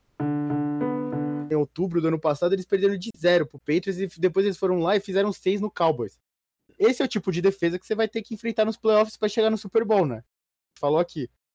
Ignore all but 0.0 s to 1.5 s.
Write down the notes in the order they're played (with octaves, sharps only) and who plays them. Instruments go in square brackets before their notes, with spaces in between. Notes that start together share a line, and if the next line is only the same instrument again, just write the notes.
[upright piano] D3
D3
B3
D3